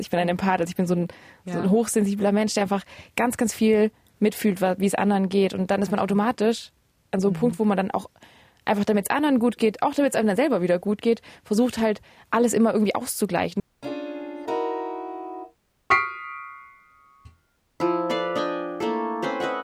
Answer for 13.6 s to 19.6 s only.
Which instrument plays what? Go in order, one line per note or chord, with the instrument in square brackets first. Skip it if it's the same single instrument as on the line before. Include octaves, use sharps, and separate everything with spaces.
[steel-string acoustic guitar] C#4 D4 F4 G#4
D#4 E4 F#4 A#4
[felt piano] C#6 D#6 F6 B6 C7 D7
[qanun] F3 E4
A4 B4 D5 F5
D4 D#5 G5 G#5
A3 A#3 E4 A4
C4 C#4 B4 C5
B4 D#5 E5 F#5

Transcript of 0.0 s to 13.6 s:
Ich bin ein Empath, also ich bin so ein, so Ja. ein hochsensibler Mensch, der einfach ganz, ganz viel mitfühlt, wie es anderen geht. Und dann ist man automatisch an so einem Punkt, wo man dann auch einfach damit es anderen gut geht, auch damit es einem dann selber wieder gut geht, versucht halt alles immer irgendwie auszugleichen.